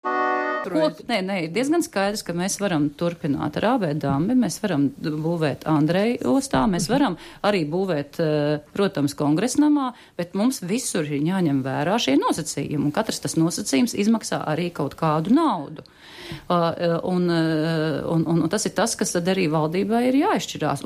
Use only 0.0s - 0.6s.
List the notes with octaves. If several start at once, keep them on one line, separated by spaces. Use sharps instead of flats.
B3 D4 F#4 D#5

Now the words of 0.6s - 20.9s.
ko, nē, nē, ir diezgan skaidrs, ka mēs varam turpināt ar abēdām, mēs varam būvēt Andreju ostā, mēs varam arī būvēt, eh, protams, kongresnamā, bet mums visur ir jāņem vērā šie nosacījumi, un katrs tas nosacījums izmaksā arī kaut kādu naudu. Uh, un, uh, un, un, un tas ir tas, kas tad arī valdībai ir jāizšķirās.